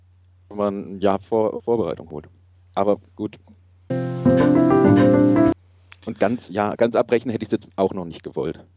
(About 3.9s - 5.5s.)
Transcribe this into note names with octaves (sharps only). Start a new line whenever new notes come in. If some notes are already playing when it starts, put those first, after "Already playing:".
Already playing: C3 F3 C4
C3 F3 C4
D4
E4
G4
A#2 G3 D4
C4
D4
E4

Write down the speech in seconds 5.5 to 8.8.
und ganz, ja, ganz abbrechen hätte ich es jetzt auch noch nicht gewollt.